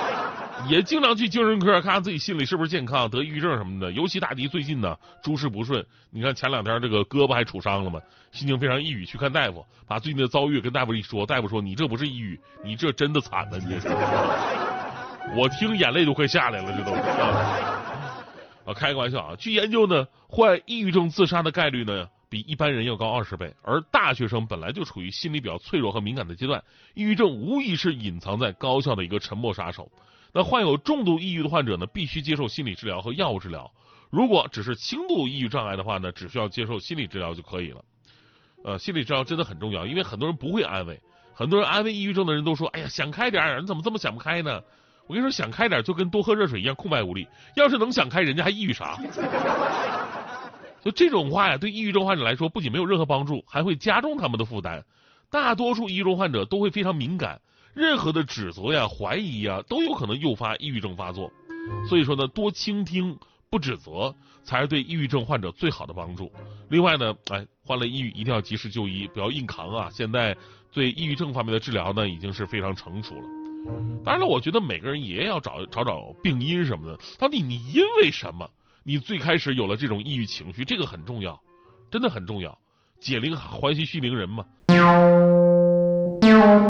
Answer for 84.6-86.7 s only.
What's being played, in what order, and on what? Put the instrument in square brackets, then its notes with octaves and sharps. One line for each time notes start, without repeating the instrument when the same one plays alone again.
[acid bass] F3
A3
G#3